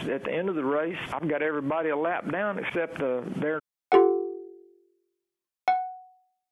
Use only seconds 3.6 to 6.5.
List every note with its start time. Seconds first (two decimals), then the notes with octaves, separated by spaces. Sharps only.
3.92 F4 G4 A4 F#5
5.68 F#5